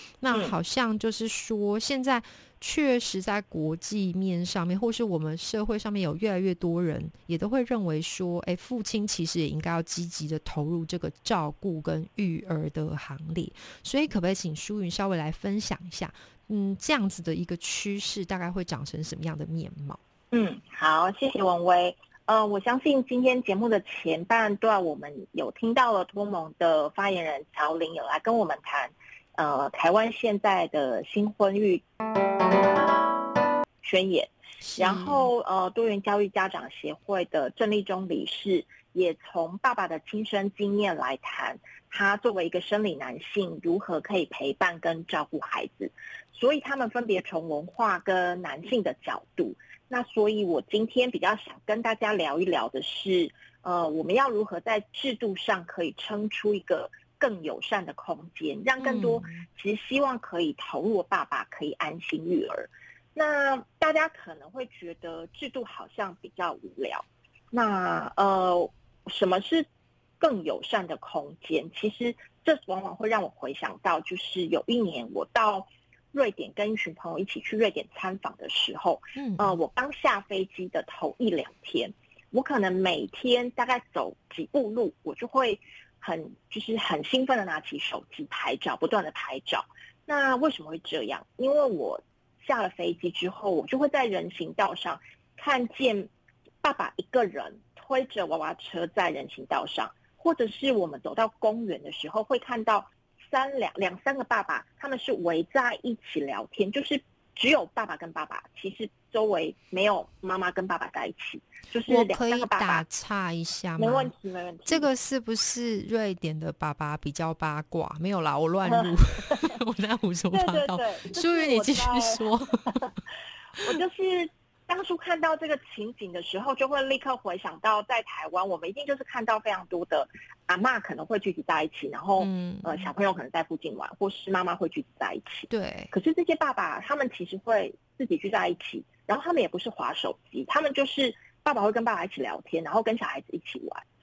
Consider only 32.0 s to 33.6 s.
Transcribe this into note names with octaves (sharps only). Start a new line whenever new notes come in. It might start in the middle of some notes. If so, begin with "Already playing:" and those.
Already playing: A3
G3
F#3 A3
G3 B3
B3 D4
C#4 E4
C#4 E4
B3 D4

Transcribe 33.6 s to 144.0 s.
宣言，然后呃，多元教育家长协会的郑立中理事也从爸爸的亲身经验来谈，他作为一个生理男性如何可以陪伴跟照顾孩子，所以他们分别从文化跟男性的角度，那所以我今天比较想跟大家聊一聊的是，呃，我们要如何在制度上可以撑出一个。更友善的空间，让更多其实希望可以投入的爸爸可以安心育儿。那大家可能会觉得制度好像比较无聊。那呃，什么是更友善的空间？其实这往往会让我回想到，就是有一年我到瑞典跟一群朋友一起去瑞典参访的时候，嗯，呃，我刚下飞机的头一两天，我可能每天大概走几步路，我就会。很就是很兴奋的拿起手机拍照，不断的拍照。那为什么会这样？因为我下了飞机之后，我就会在人行道上看见爸爸一个人推着娃娃车在人行道上，或者是我们走到公园的时候，会看到三两两三个爸爸，他们是围在一起聊天，就是只有爸爸跟爸爸，其实周围没有妈妈跟爸爸在一起。就是我可以打岔一下吗？没问题，没问题。这个是不是瑞典的爸爸比较八卦？没有啦，我乱 入，我在胡说八道。淑云，你继续说。我就是当初看到这个情景的时候，就会立刻回想到在台湾，我们一定就是看到非常多的阿妈可能会聚集在一起，然后呃小朋友可能在附近玩，或是妈妈会聚集在一起。对。可是这些爸爸他们其实会自己聚在一起，然后他们也不是划手机，他们就是。爸爸会跟爸爸一起聊天，然后跟小孩子一起玩，